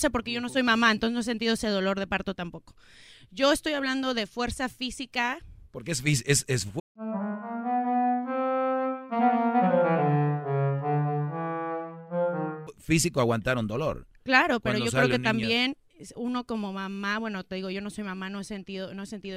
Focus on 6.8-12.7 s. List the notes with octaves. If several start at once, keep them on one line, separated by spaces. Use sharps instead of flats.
A3
G3
G#3
A#3
B3
B3
C4
A#3
B3
A#3
B3
F#3
F3
E3
D3
C#3
D3
D3
E3
F3
D#3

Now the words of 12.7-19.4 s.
físico aguantar un dolor. Claro, pero Cuando yo creo que niño. también uno como mamá, bueno, te digo, yo no soy mamá, no he sentido, no he sentido